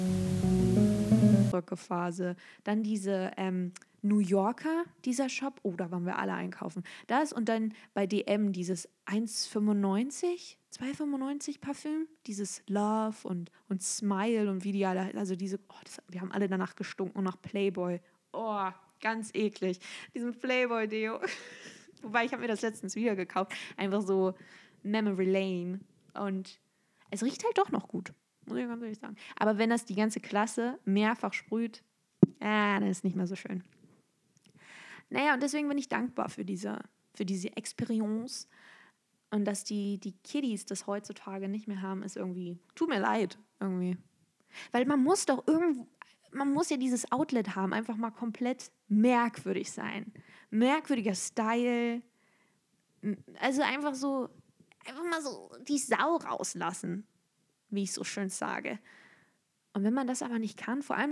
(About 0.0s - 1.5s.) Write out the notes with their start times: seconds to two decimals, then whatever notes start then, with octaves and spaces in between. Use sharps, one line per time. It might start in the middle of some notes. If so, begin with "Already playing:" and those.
Already playing: F#3
0.09 G1
0.26 G1
0.43 C2 F#3
0.60 A#2
0.76 A1 G#3
0.94 A2
1.11 B2 A3
1.22 G#3
1.33 G3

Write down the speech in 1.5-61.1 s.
Röcke-Phase. Dann diese ähm, New Yorker, dieser Shop. Oh, da waren wir alle einkaufen. Das und dann bei DM dieses 1,95, 2,95 Parfüm. Dieses Love und, und Smile und wie die alle, also diese, oh, das, wir haben alle danach gestunken und nach Playboy. Oh, ganz eklig. Diesen Playboy-Deo. Wobei ich habe mir das letztens wieder gekauft. Einfach so Memory Lane. Und es riecht halt doch noch gut, muss ich ganz ehrlich sagen. Aber wenn das die ganze Klasse mehrfach sprüht, äh, dann ist es nicht mehr so schön. Naja, und deswegen bin ich dankbar für diese, für diese Experience. Und dass die, die Kiddies das heutzutage nicht mehr haben, ist irgendwie, tut mir leid, irgendwie. Weil man muss doch irgendwo, man muss ja dieses Outlet haben, einfach mal komplett merkwürdig sein. Merkwürdiger Style. Also einfach so, einfach mal so die Sau rauslassen, wie ich so schön sage. Und wenn man das aber nicht kann, vor allem